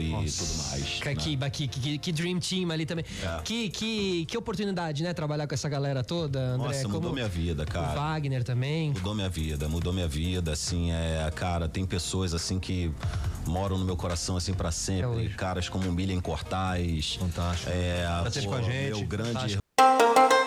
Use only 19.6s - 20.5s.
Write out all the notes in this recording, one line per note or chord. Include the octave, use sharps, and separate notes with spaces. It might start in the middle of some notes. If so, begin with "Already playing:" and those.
C4
A#3
C4
C5